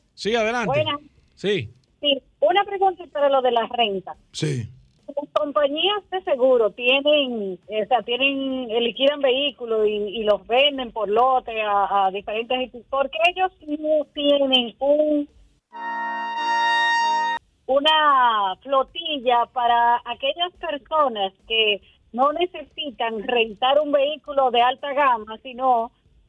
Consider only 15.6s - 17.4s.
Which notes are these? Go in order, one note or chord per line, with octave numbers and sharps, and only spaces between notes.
A3 C#4 F4 A#5
A#3 D4 F4 A#5
G#3 C4 D#4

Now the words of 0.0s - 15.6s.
Sí, adelante. Buenas. Sí. Sí, una pregunta para lo de la renta. Sí. Las compañías de seguro tienen, o sea, tienen, liquidan vehículos y, los venden por lote a, a diferentes. porque ellos no tienen un